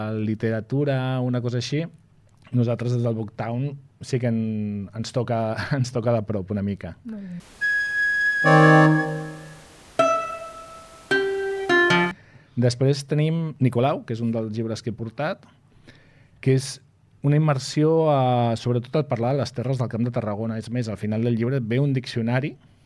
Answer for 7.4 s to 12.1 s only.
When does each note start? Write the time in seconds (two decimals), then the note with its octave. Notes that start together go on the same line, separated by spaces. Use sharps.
7.61 G#6
8.45 D#3 C4 C#5 D5
9.99 E5
11.11 G4
11.69 F4
11.90 F3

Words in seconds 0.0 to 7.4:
literatura, una cosa així, nosaltres des del Booktown sí que en, ens, toca, ens toca de prop una mica.